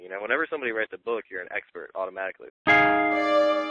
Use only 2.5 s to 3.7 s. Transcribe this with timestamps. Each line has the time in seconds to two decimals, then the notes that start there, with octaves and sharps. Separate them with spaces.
2.67 D#4 G#4 F5
3.13 D5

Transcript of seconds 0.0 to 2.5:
You know, whenever somebody writes a book, you're an expert automatically.